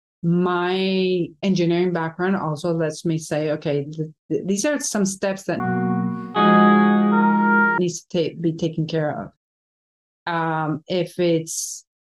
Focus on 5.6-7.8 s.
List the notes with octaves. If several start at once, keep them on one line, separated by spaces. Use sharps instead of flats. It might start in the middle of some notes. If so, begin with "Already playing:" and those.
Already playing: B2 F#3 A#3 F#4
F3 G#3 D#4 F#4 G#4
A#4